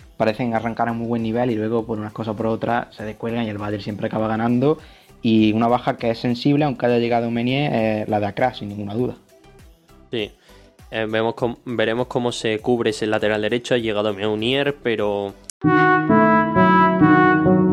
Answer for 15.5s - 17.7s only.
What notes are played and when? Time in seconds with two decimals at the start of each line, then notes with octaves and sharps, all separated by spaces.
15.64 D#3 F#4
16.09 A3 E4
16.55 F#3 E4
17.01 D#3 F#4
17.46 F#3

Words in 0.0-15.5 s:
parecen arrancar a muy buen nivel y luego por unas cosas por otras se descuelgan y el Bayern siempre acaba ganando. Y una baja que es sensible, aunque haya llegado Menier, es la de Akra, sin ninguna duda. Sí, eh, vemos veremos cómo se cubre ese lateral derecho. Ha llegado Meunier, pero